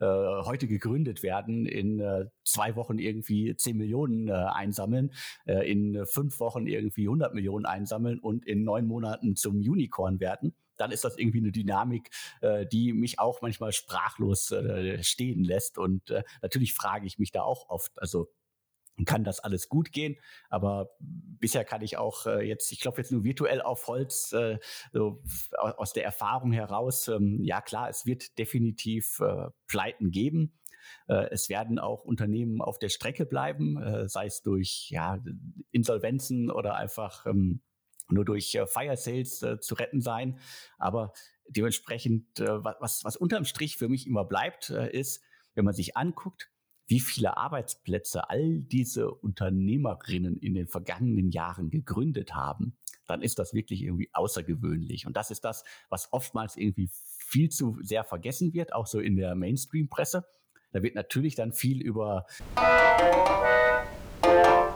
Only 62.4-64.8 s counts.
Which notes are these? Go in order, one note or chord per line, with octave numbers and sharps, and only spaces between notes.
B3 B4 E5 A5
A#3
F3
F#3
G3
B4 D#5 F#5 A5
F3 F4 A4 C5 F5
G3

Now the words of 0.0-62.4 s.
heute gegründet werden, in äh, zwei Wochen irgendwie 10 Millionen äh, einsammeln, äh, in fünf Wochen irgendwie 100 Millionen einsammeln und in neun Monaten zum Unicorn werden, dann ist das irgendwie eine Dynamik, äh, die mich auch manchmal sprachlos äh, stehen lässt. Und äh, natürlich frage ich mich da auch oft, also kann das alles gut gehen. Aber bisher kann ich auch äh, jetzt, ich klopfe jetzt nur virtuell auf Holz, äh, so aus der Erfahrung heraus, ähm, ja klar, es wird definitiv äh, Pleiten geben. Äh, es werden auch Unternehmen auf der Strecke bleiben, äh, sei es durch ja, Insolvenzen oder einfach ähm, nur durch äh, Fire Sales äh, zu retten sein. Aber dementsprechend, äh, was, was unterm Strich für mich immer bleibt, äh, ist, wenn man sich anguckt, wie viele Arbeitsplätze all diese Unternehmerinnen in den vergangenen Jahren gegründet haben, dann ist das wirklich irgendwie außergewöhnlich. Und das ist das, was oftmals irgendwie viel zu sehr vergessen wird, auch so in der Mainstream-Presse. Da wird natürlich dann viel über